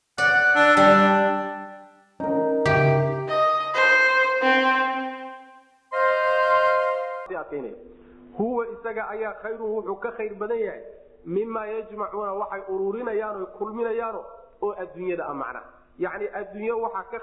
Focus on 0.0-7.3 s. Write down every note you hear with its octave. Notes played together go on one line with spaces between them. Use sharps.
D5 F#5
D4 E6
G3 D4
C#4 D#4 A#4
C#3 G4 E5 D6
D#5
C5
C4
C5 D#5 F5 C6